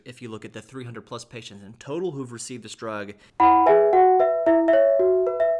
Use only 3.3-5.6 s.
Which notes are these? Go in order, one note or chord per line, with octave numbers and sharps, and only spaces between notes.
E4 F#5 B5
G#4 B4 E5 G#5
F#4 F#5
B4 E5
E4 E5
E5
C#5
F#4
B4
E5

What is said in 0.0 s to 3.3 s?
If you look at the 300 plus patients in total who've received this drug